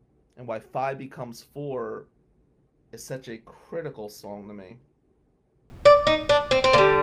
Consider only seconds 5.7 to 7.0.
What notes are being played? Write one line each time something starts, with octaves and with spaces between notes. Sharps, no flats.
D5
D#4
D4
C4
C4
D3 G3 A#3